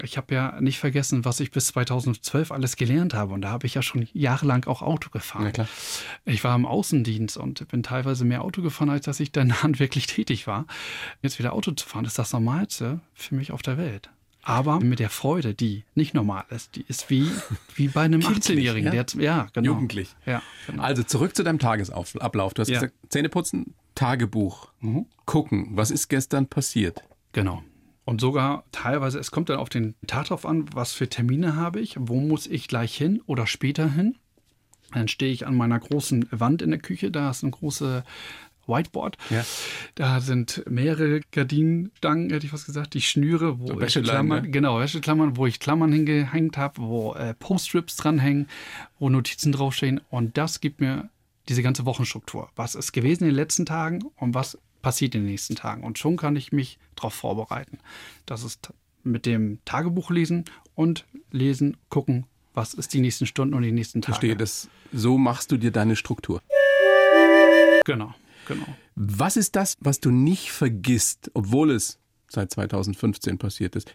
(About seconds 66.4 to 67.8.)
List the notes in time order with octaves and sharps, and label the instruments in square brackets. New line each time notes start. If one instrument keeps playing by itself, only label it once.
[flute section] C#5 D5
G4
E4
C#5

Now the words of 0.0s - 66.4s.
Ich habe ja nicht vergessen, was ich bis 2012 alles gelernt habe. Und da habe ich ja schon jahrelang auch Auto gefahren. Ich war im Außendienst und bin teilweise mehr Auto gefahren, als dass ich dann handwerklich tätig war. Jetzt wieder Auto zu fahren, ist das Normalste für mich auf der Welt. Aber mit der Freude, die nicht normal ist, die ist wie, wie bei einem 18-Jährigen. Ja? ja, genau. Jugendlich. Ja, genau. Also zurück zu deinem Tagesablauf. Du hast ja. gesagt, Zähneputzen, Tagebuch mhm. gucken, was ist gestern passiert. Genau. Und sogar teilweise, es kommt dann auf den Tag drauf an, was für Termine habe ich, wo muss ich gleich hin oder später hin. Dann stehe ich an meiner großen Wand in der Küche, da ist eine große Whiteboard. Ja. Da sind mehrere Gardinenstangen, hätte ich was gesagt, die Schnüre, wo ich Klammern, ne? genau, Wäscheklammern, wo ich Klammern hingehängt habe, wo äh, Poststrips dranhängen, wo Notizen draufstehen. Und das gibt mir diese ganze Wochenstruktur. Was ist gewesen in den letzten Tagen und was passiert in den nächsten Tagen? Und schon kann ich mich darauf vorbereiten. Das ist mit dem Tagebuch lesen und lesen, gucken, was ist die nächsten Stunden und die nächsten Tage. Verstehe, das, so machst du dir deine Struktur.